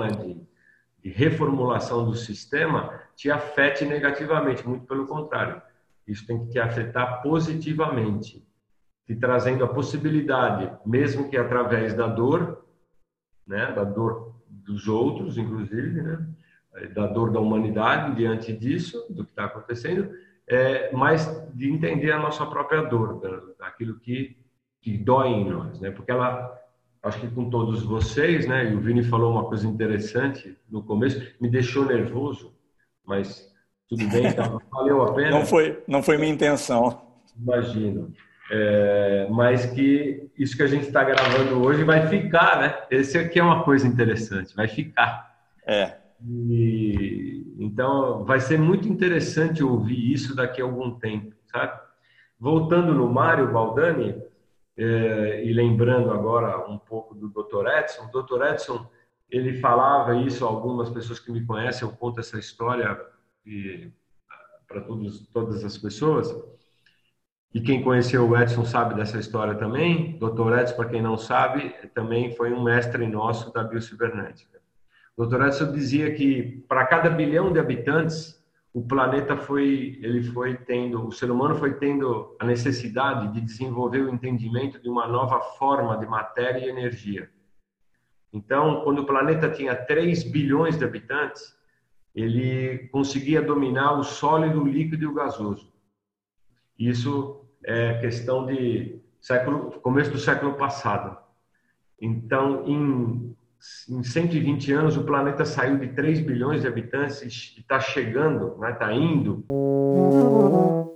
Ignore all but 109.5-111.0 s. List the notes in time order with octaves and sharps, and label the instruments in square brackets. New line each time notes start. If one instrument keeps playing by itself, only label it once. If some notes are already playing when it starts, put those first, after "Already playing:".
Already playing: [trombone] C#3
[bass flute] F#3
C#4
B3
A3
G3
[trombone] E3 [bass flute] F#3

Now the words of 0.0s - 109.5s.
né, de, de, reformulação do sistema, te afete negativamente, muito pelo contrário. Isso tem que te afetar positivamente, te trazendo a possibilidade, mesmo que através da dor, né, da dor dos outros, inclusive, né, da dor da humanidade diante disso, do que está acontecendo, é, mas de entender a nossa própria dor, aquilo que, que dói em nós, né? Porque ela, acho que com todos vocês, né? E o Vini falou uma coisa interessante no começo, me deixou nervoso, mas tudo bem, então, valeu a pena. Não foi, não foi minha intenção. Imagino. É, mas que isso que a gente está gravando hoje vai ficar, né? Esse aqui é uma coisa interessante, vai ficar. É. E, então, vai ser muito interessante ouvir isso daqui a algum tempo, sabe? Voltando no Mário Baldani, é, e lembrando agora um pouco do Dr. Edson, o Dr. Edson, ele falava isso, algumas pessoas que me conhecem, eu conto essa história para todas as pessoas, e quem conheceu o Edson sabe dessa história também. Dr. Edson, para quem não sabe, também foi um mestre nosso da biocibernética. Dr. Edson dizia que para cada bilhão de habitantes, o planeta foi, ele foi tendo, o ser humano foi tendo a necessidade de desenvolver o entendimento de uma nova forma de matéria e energia. Então, quando o planeta tinha 3 bilhões de habitantes, ele conseguia dominar o sólido, o líquido e o gasoso. Isso é questão de século, começo do século passado. Então, em em 120 anos, o planeta saiu de 3 bilhões de habitantes e está chegando, está né, tá indo